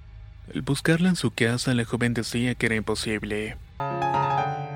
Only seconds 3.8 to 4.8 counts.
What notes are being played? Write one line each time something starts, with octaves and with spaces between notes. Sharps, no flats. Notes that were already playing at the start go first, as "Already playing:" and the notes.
Already playing: C#3 A5
F3
G#5
C#3 A#5
A5
G#5
D3 G5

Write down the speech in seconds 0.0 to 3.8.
Al buscarla en su casa, la joven decía que era imposible.